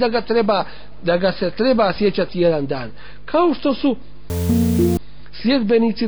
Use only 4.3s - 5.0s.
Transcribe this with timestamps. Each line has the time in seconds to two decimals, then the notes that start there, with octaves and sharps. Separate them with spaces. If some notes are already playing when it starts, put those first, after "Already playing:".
Already playing: F2
4.50 A#3
4.79 F4